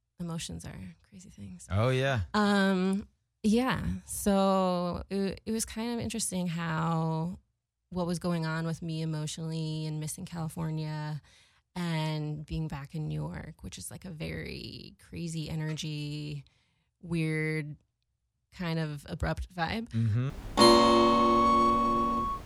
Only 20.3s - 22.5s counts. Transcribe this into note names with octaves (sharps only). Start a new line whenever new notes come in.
C#2 A#2 C6 C#6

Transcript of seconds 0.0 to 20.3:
emotions are crazy things. Oh yeah. Um, yeah. So it, it was kind of interesting how what was going on with me emotionally and missing California and being back in New York, which is like a very crazy energy, weird, kind of abrupt vibe, Mm-hmm.